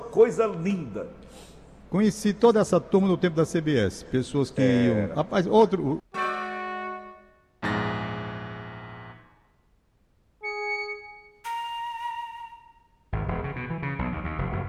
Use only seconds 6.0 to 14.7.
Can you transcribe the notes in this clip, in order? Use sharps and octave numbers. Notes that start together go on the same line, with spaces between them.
G#3 F#4 D5
A#1 E2 G#2 G#4 A6 A#6
G#4 C#7
A#5
G#1
E1
C#3
B2
E3
C#3
B1
D#2
D#2
F1
F#1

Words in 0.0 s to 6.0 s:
coisa linda. Conheci toda essa turma no tempo da CBS. Pessoas que é. iam. Rapaz, outro,